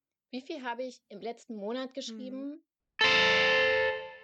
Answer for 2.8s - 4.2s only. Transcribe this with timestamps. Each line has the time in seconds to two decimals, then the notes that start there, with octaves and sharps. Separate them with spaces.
3.01 A4 C5